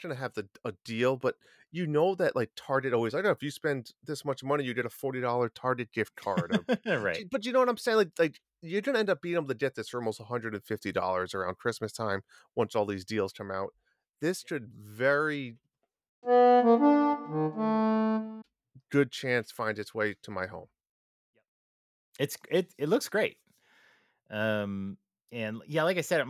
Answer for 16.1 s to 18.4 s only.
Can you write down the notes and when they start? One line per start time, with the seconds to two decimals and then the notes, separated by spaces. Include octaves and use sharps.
16.25 B3
16.62 A#3
16.79 D4
17.28 D#3
17.55 A3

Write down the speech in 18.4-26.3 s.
good chance find its way to my home. It's it it looks great. Um and yeah, like I said,